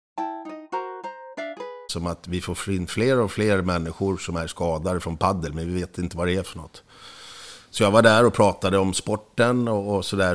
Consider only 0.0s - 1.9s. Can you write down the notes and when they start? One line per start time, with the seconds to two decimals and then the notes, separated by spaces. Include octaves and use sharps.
0.18 E4 G5 A5
0.45 D#4 D#5
0.72 F#4 A#4 C5 A#5
1.03 C5 A#5
1.37 D4 D5 E5 F5
1.57 G#4 B4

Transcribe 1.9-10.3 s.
som att vi får in fler och fler människor som är skadade från paddel, men vi vet inte vad det är för något. Så jag var där och pratade om sporten och, och sådär